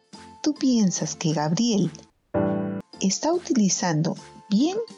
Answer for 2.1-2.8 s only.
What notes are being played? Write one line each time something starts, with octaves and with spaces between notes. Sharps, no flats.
A2 E3 G3 D4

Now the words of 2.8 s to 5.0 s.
está utilizando bien